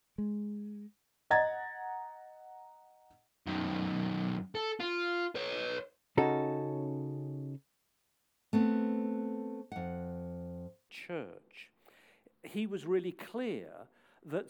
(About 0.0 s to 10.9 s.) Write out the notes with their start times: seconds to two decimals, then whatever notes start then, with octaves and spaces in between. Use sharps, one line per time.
0.18 G#3
1.30 D#5 F#5 A#5 G#6 A6
3.47 F#2 D#3
4.55 A4
4.80 F4
5.35 B4 C#5
6.17 C#3 C#4 D#4 F#4 A4
8.53 A3 B3 C4
9.72 F2 F#5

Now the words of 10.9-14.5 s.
Church. He was really clear that